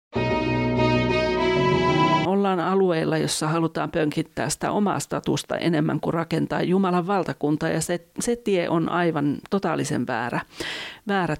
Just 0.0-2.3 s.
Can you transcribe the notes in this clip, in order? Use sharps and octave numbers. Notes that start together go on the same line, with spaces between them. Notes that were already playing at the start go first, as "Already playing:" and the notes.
B1 D#4
B1
B2
F#3
B1 D#4
B1
B2 D#4
F#3
F#3 E4
F#1
E2
D#3
F#3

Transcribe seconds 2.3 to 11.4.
ollaan alueilla, jossa halutaan pönkittää sitä omaa statusta enemmän kuin rakentaa Jumalan valtakunta. Ja se, se tie on aivan totaalisen väärä, väärä